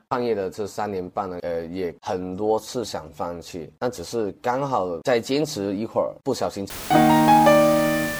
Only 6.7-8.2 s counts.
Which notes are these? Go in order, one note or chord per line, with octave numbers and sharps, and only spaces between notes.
D#3 A#3 D#4 F#5
A#5
G#5
D5